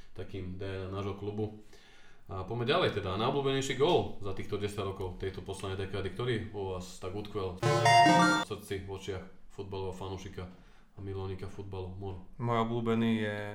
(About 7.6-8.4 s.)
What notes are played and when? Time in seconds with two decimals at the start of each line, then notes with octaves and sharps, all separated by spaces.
7.63 A#2 D3
7.85 F5 A#5 A#6
8.06 F3 D#4
8.19 D6 F6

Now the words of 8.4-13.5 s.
srdci, v očiach futbalového fanúšika a milovníka futbalu. Môj obľúbený je